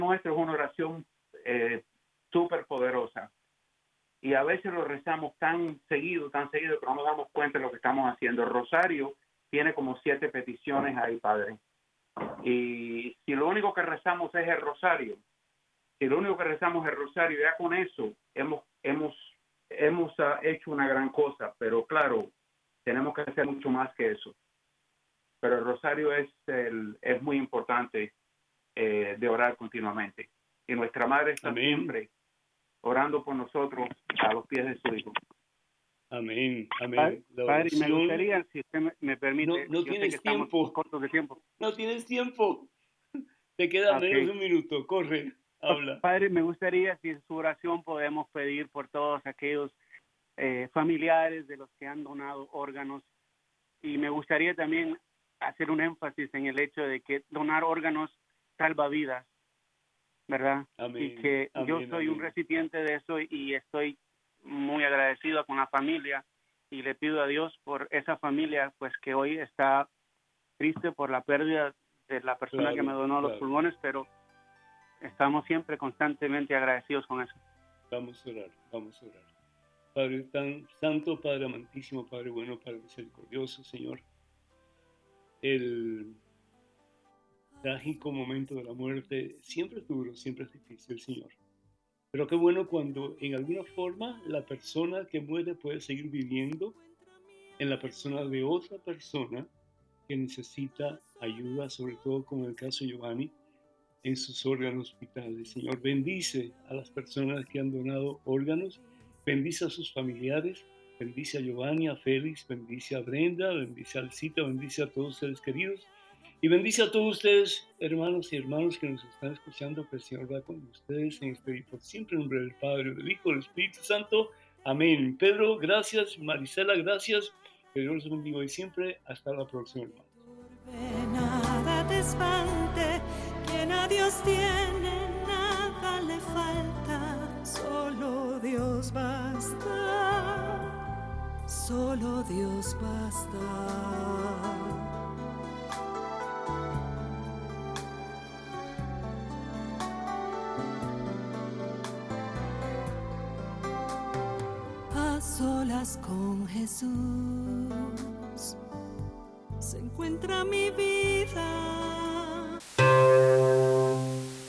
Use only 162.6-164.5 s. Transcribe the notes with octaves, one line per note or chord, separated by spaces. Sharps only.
C3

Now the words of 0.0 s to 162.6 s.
Nuestro es una oración eh, súper poderosa y a veces lo rezamos tan seguido, tan seguido que no nos damos cuenta de lo que estamos haciendo. El rosario tiene como siete peticiones ahí, Padre. Y si lo único que rezamos es el rosario, si lo único que rezamos es el rosario, ya con eso hemos, hemos, hemos ah, hecho una gran cosa, pero claro, tenemos que hacer mucho más que eso. Pero el rosario es, el, es muy importante eh, de orar continuamente. Y nuestra Madre está siempre orando por nosotros a los pies de su Hijo. Amén, amén. Padre, me gustaría, si usted me, permite, no, tienes tiempo. cortos de tiempo. No tienes tiempo. Te queda menos de un minuto. Corre, habla. Padre, me gustaría, si en su oración podemos pedir por todos aquellos eh, familiares de los que han donado órganos. Y me gustaría también hacer un énfasis en el hecho de que donar órganos salva vidas. ¿Verdad? Y que yo soy un recipiente de eso y estoy muy agradecido con la familia y le pido a Dios por esa familia, pues que hoy está triste por la pérdida de la persona que me donó los pulmones, pero estamos siempre constantemente agradecidos con eso. Vamos a orar, vamos a orar. Padre tan santo, Padre amantísimo, Padre bueno, Padre misericordioso, Señor. El trágico momento de la muerte siempre es duro, siempre es difícil, Señor. Pero qué bueno cuando en alguna forma la persona que muere puede seguir viviendo en la persona de otra persona que necesita ayuda, sobre todo como en el caso Giovanni, en sus órganos vitales. Señor, bendice a las personas que han donado órganos, bendice a sus familiares, bendice a Giovanni, a Félix, bendice a Brenda, bendice a Alcita, bendice a todos seres queridos y bendice a todos ustedes, hermanos y hermanos que nos están escuchando, que el Señor va con ustedes en este por siempre en nombre del Padre, del Hijo, del Espíritu Santo. Amén. Pedro, gracias. Marisela, gracias. Que Dios los bendiga hoy siempre. Hasta la próxima. Nada te espante, quien a Dios tiene, nada le falta. Solo Dios basta. Solo Dios basta. solas con Jesús se encuentra mi vida,